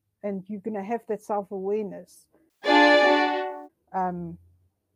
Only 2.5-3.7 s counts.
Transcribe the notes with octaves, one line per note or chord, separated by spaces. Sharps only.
D4 F4 G#4 D5
D4 F#4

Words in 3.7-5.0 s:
um,